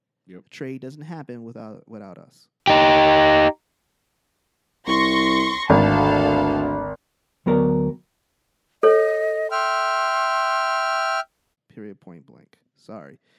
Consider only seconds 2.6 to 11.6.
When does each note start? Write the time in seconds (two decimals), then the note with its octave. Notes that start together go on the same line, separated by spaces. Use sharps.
2.67 D#4 G4
4.88 C2 C6 C#6 A#6
5.70 G#1 D2 A4 F5 A5
7.46 D2 F#3 B3 A#4 D5
8.83 A4 C#5 D#5
9.51 E5 G5 C6 F6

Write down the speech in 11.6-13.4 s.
Period. Point blank. Sorry,